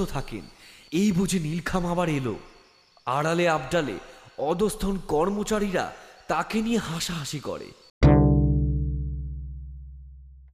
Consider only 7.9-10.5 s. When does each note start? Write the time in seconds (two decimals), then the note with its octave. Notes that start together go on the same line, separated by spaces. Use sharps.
8.03 C2 D3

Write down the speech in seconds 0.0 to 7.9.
থাকেন। এই বুঝে নীলখাম আবার এলো। আড়ালে আবডালে অধস্থন কর্মচারীরা তাকে নিয়ে হাসাহাসি করে।